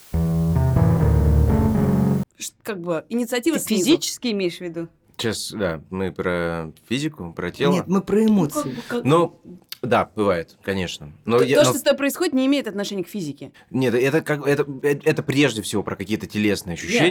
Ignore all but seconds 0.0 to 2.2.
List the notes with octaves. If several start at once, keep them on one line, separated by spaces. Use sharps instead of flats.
E2
C3
F#2 A2 E3
D2 A2 D3 D#3
F1 F#2 C#3 A3
C#3 F#3 G#3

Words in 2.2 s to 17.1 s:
Как бы инициатива Ты снизу. физически имеешь в виду? Сейчас, да, мы про физику, про тело. Нет, мы про Ну, эмоции. как бы, как- Ну, да, бывает, конечно. Но То, я- то, но- что с тобой происходит, не имеет отношения к физике. Нет, это как это, это прежде всего про какие-то телесные ощущения.